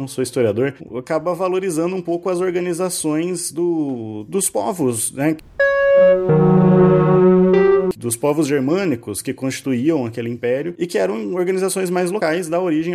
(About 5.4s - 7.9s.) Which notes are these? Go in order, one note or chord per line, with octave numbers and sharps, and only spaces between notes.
C#5
F#3
D#3
G4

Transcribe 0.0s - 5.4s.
Não sou historiador, acaba valorizando um pouco as organizações do, dos povos, né?